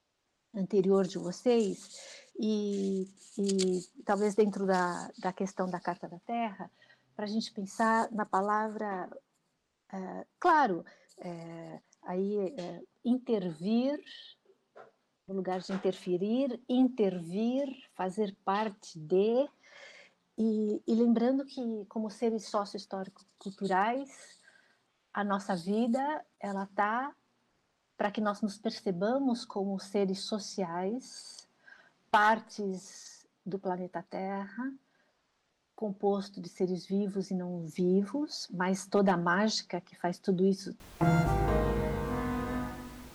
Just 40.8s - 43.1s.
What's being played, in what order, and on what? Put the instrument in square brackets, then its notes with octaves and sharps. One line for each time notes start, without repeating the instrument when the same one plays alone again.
[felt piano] G1 C#2 [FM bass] E3 [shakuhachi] F5
[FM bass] A1 [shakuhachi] G4
[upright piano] G#2 A#3 [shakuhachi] D#5
[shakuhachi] B3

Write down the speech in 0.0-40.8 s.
anterior de vocês, e, e talvez dentro da, da questão da Carta da Terra, para a gente pensar na palavra é, claro, é, aí é, intervir, no lugar de interferir, intervir, fazer parte de, e, e lembrando que, como seres sócio-histórico-culturais, a nossa vida, ela está para que nós nos percebamos como seres sociais, partes do planeta Terra, composto de seres vivos e não vivos, mas toda a mágica que faz tudo isso